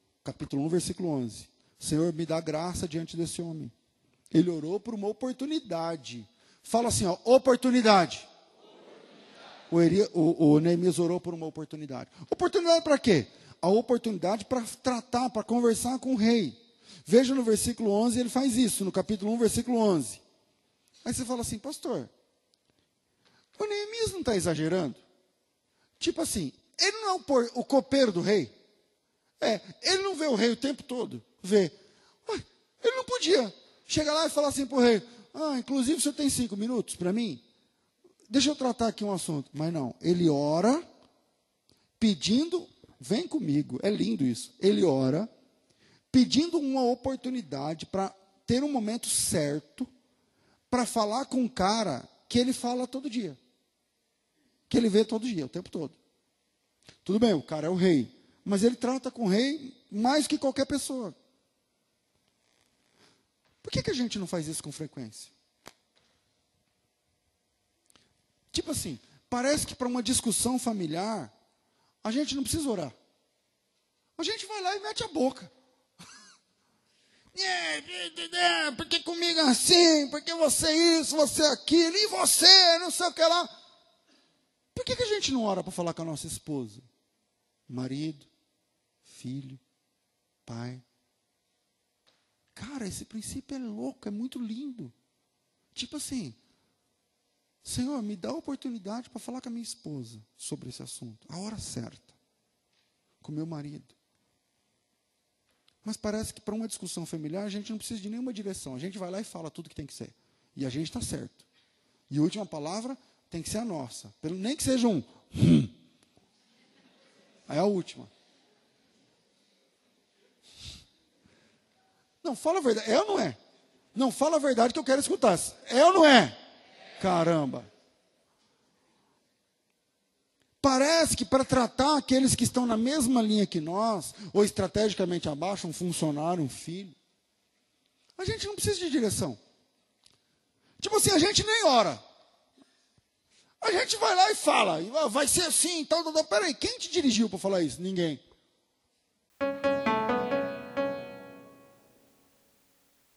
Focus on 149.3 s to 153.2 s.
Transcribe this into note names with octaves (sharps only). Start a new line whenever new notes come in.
C#4
C#4
A3
B3
C#4
C#4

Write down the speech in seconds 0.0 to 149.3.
capítulo 1, versículo 11. Senhor, me dá graça diante desse homem. Ele orou por uma oportunidade. Fala assim, ó, oportunidade o, Eri, o, o Neemias orou por uma oportunidade. Oportunidade para quê? A oportunidade para tratar, para conversar com o rei. Veja no versículo 11, ele faz isso, no capítulo 1, versículo 11. Aí você fala assim, pastor, o Neemias não está exagerando? Tipo assim, ele não é o, o copeiro do rei? É, ele não vê o rei o tempo todo? Vê. Ué, ele não podia chegar lá e falar assim para o rei, ah, inclusive o senhor tem cinco minutos para mim? Deixa eu tratar aqui um assunto. Mas não, ele ora pedindo, vem comigo, é lindo isso. Ele ora pedindo uma oportunidade para ter um momento certo para falar com um cara que ele fala todo dia. Que ele vê todo dia, o tempo todo. Tudo bem, o cara é o rei, mas ele trata com o rei mais que qualquer pessoa. Por que, que a gente não faz isso com frequência? Tipo assim, parece que para uma discussão familiar, a gente não precisa orar. A gente vai lá e mete a boca. É, porque comigo é assim, porque você é isso, você aquilo, e você, não sei o que lá. Por que, que a gente não ora para falar com a nossa esposa? Marido, filho, pai. Cara, esse princípio é louco, é muito lindo. Tipo assim, Senhor, me dá a oportunidade para falar com a minha esposa sobre esse assunto, a hora certa, com meu marido. Mas parece que para uma discussão familiar a gente não precisa de nenhuma direção. A gente vai lá e fala tudo que tem que ser. E a gente está certo. E a última palavra tem que ser a nossa. Pelo, nem que seja um. Aí é a última. Não, fala a verdade. É ou não é? Não, fala a verdade que eu quero escutar. É ou não é? Caramba! Parece que para tratar aqueles que estão na mesma linha que nós, ou estrategicamente abaixo, um funcionário, um filho, a gente não precisa de direção. Tipo assim, a gente nem ora. A gente vai lá e fala, vai ser assim, tal, tal, tal. Peraí, quem te dirigiu para falar isso? Ninguém.